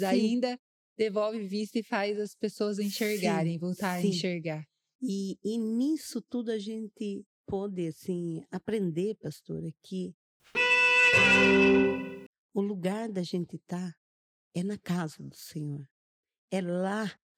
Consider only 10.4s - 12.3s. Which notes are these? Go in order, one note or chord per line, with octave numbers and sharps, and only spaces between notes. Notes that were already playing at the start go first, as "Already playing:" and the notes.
B4 E7
F2 C3 G3